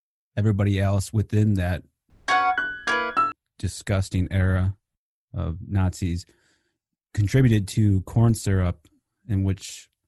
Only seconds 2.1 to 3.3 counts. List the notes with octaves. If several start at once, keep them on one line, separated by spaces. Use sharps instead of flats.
C#4 F#4 B4 F#5 G#6
F#6
A#3 E4 B4 G#6
E6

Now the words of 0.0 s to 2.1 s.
everybody else within that